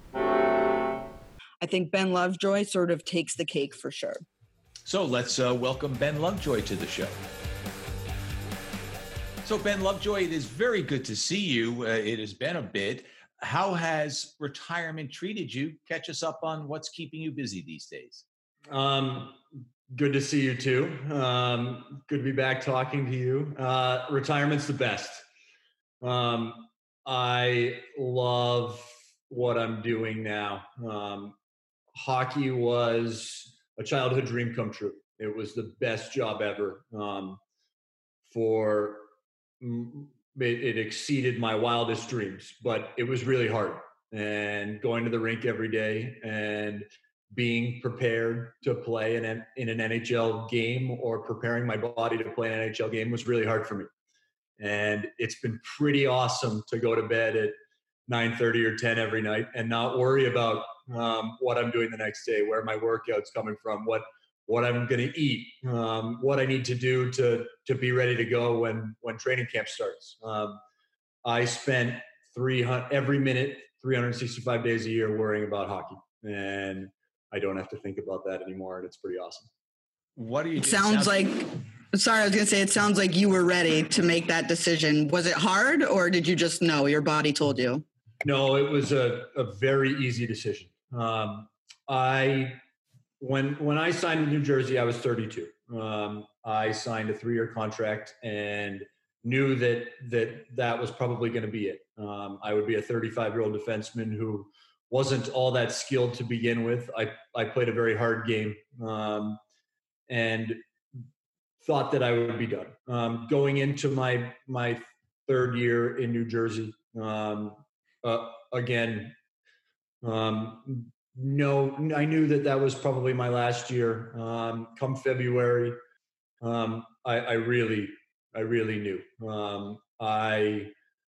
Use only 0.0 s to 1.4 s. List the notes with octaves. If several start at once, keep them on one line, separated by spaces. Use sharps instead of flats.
G2 C3 F#3 A3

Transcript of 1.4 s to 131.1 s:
I think Ben Lovejoy sort of takes the cake for sure. So let's uh, welcome Ben Lovejoy to the show. So, Ben Lovejoy, it is very good to see you. Uh, it has been a bit. How has retirement treated you? Catch us up on what's keeping you busy these days. Um, Good to see you too. Um, good to be back talking to you. Uh, retirement's the best. Um, I love what I'm doing now. Um, hockey was a childhood dream come true. It was the best job ever. Um, for it, it exceeded my wildest dreams, but it was really hard. And going to the rink every day and being prepared to play in an, in an NHL game or preparing my body to play an NHL game was really hard for me. And it's been pretty awesome to go to bed at 9:30 or 10 every night and not worry about um, what I'm doing the next day, where my workout's coming from, what what I'm going to eat, um, what I need to do to to be ready to go when when training camp starts. Um, I spent 300 every minute, 365 days a year worrying about hockey, and I don't have to think about that anymore, and it's pretty awesome. What do you? It sounds like. Sorry, I was going to say it sounds like you were ready to make that decision. Was it hard, or did you just know your body told you? No, it was a, a very easy decision. Um, I when when I signed in New Jersey, I was 32. Um, I signed a three year contract and knew that that that was probably going to be it. Um, I would be a 35 year old defenseman who wasn't all that skilled to begin with. I, I played a very hard game um, and thought that I would be done. Um, going into my my third year in New Jersey, um, uh, again, um, no, I knew that that was probably my last year. Um, come February, um, I, I, really, I really knew. I